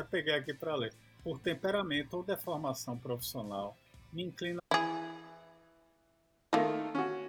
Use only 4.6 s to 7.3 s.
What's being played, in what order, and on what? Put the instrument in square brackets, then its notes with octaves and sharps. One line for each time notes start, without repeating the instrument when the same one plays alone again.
[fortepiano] E3 [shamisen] E4 G#4
[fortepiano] D#3 A3 F4 [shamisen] A#3 D#4
[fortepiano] C#4 F#4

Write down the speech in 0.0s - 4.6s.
peguei aqui para ler. Por temperamento ou deformação profissional, me inclino